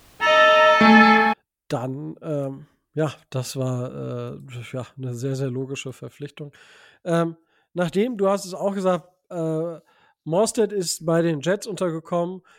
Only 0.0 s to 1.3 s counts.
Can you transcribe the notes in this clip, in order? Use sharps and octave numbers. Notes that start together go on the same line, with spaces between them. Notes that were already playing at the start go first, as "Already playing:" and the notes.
A4 D#5 A#5
A3 G#5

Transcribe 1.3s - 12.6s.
dann, ähm, ja, das war äh, ja, eine sehr, sehr logische Verpflichtung. Ähm, nachdem, du hast es auch gesagt, äh, Morstead ist bei den Jets untergekommen